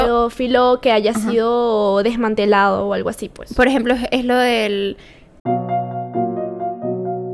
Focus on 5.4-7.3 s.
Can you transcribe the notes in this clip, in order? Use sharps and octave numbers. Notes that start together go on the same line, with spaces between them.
B2 F#3 F5
F5
F5
A#2 F#3 F5
D#5
F5
B2 F#3 D#5
F5